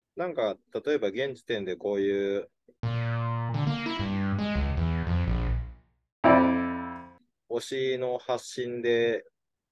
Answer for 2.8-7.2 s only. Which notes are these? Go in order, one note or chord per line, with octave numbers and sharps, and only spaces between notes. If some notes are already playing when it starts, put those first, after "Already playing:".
A#2
D3
A#3
E4
G2
G#3
C#2
E2
F2
A#1
F2 E4 D5